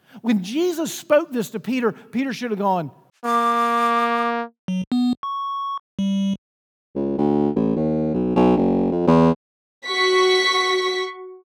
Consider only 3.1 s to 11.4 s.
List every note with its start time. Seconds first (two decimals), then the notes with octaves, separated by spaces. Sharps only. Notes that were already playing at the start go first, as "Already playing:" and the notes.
3.25 A#3 D6
4.68 F#3
4.92 B3
5.23 C#6
5.99 G3
6.95 C#2
7.18 D2
7.55 A1
7.76 D#2
8.14 B1
8.36 B1
8.57 F#1
8.91 F2
9.07 E2
9.86 F#4 C#6 B6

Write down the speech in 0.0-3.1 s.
When Jesus spoke this to Peter, Peter should have gone,